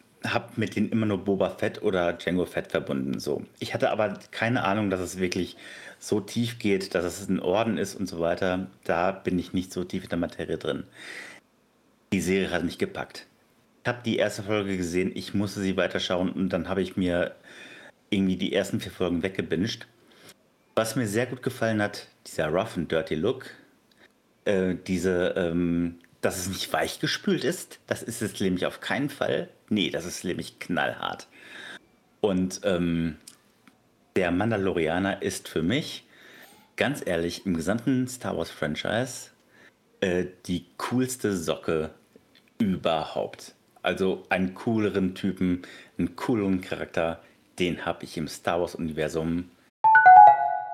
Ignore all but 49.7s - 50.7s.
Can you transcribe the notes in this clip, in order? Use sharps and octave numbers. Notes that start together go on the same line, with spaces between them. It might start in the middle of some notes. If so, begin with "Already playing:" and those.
A5
F#6
F#5
G#5
F5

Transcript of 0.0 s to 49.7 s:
habe mit denen immer nur Boba Fett oder Django Fett verbunden. So. Ich hatte aber keine Ahnung, dass es wirklich so tief geht, dass es ein Orden ist und so weiter. Da bin ich nicht so tief in der Materie drin. Die Serie hat mich gepackt. Ich habe die erste Folge gesehen, ich musste sie weiterschauen und dann habe ich mir irgendwie die ersten vier Folgen weggebinged. Was mir sehr gut gefallen hat, dieser rough and dirty Look, äh, diese, ähm, dass es nicht weichgespült ist, das ist es nämlich auf keinen Fall. Nee, das ist nämlich knallhart. Und ähm, der Mandalorianer ist für mich, ganz ehrlich, im gesamten Star Wars Franchise äh, die coolste Socke überhaupt. Also einen cooleren Typen, einen cooleren Charakter, den habe ich im Star Wars-Universum